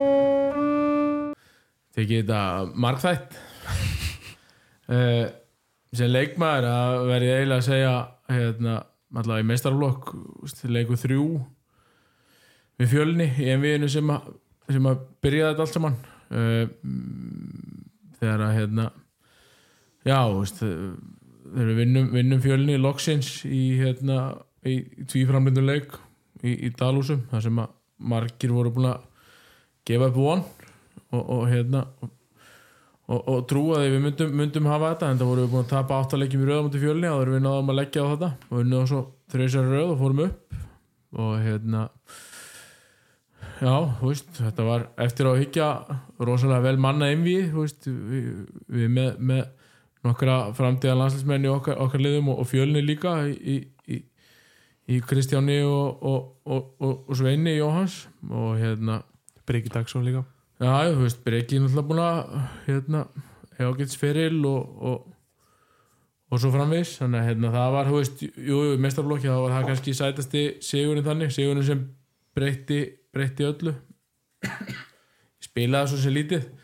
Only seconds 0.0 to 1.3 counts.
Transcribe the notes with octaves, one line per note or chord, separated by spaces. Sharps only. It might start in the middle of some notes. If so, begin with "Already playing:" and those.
Already playing: C#4
D4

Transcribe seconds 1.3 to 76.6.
tekið þetta margþætt. Uh, sem leikmaður að verði eiginlega að segja hérna, allavega í meistarflokk leiku þrjú. Við fjölni í enviðinu sem að, sem að byrja þetta allt saman. Uh, þegar að hérna já, veist, þegar við vinnum, vinnum fjölni loksins í hérna í tvíframlindum leik í, í Dalúsum þar sem að margir voru búin að gefa upp von og, og hérna og, og, og trúa því við myndum, myndum hafa þetta en það voru við búin að tapa áttalegjum í mútið fjölni og við náðum að leggja á þetta. Og við náðum svo þreysar röð og fórum upp og hérna já, veist, þetta var eftir að higgja rosalega vel manna veist, við, við með, með nokkra framtíða landslismenn í okkar, okkar liðum og, og fjölni líka í, í, í Kristjáni og, og, og, Sveini Jóhans og hérna Breki Dagsson líka. já, þú veist, Breki er náttúrulega búin að hérna, hefa getið feril og, og og svo framvis, þannig að hérna, það var jú, jú, mestarblokki, það var það kannski sætasti sigurinn þannig, sigurinn sem breytti, breytti öllu Ég spilaði svo sem lítið